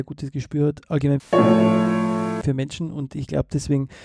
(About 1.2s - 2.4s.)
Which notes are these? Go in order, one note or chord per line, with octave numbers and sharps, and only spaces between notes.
F3 C#5
A2